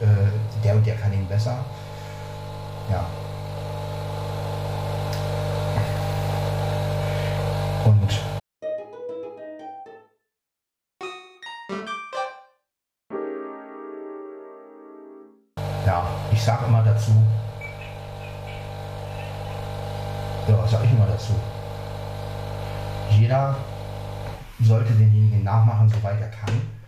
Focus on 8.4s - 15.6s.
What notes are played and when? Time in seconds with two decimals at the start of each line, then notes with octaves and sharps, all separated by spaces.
8.62 D#5
8.78 G#4
8.93 B4
9.09 E4
9.23 G#4
9.37 D#4
9.59 G5
9.86 A4
11.01 F#4 D#6
11.43 A#5 A#6
11.69 G3 A3
11.87 D6 G6
12.13 C5 D5 G5
13.10 A3 C#4 D#4 G4 G#4 A#4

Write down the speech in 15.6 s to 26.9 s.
ja, ich sage immer dazu, ja, was sage ich immer dazu? Jeder sollte denjenigen nachmachen, soweit er kann,